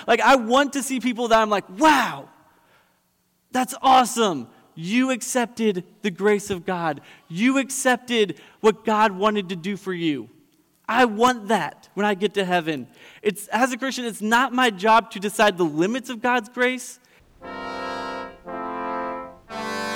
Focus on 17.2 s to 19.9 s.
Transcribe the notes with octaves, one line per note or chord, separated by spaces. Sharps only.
G2 F3 C4 E4 A#4
F3 A3 C4 E4
G2 D3 A3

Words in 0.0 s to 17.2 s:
Like, I want to see people that I'm like, wow, that's awesome. You accepted the grace of God. You accepted what God wanted to do for you. I want that when I get to heaven. It's, as a Christian, it's not my job to decide the limits of God's grace.